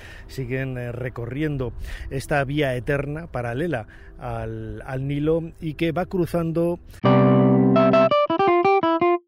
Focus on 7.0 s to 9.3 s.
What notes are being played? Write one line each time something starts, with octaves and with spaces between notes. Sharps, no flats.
C2 C3 G3 B3 D5
E5
E5
D5
E4
G4
F4
G4
E4
F4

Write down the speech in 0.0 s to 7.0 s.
siguen eh, recorriendo esta vía eterna paralela al, Nilo y que va cruzando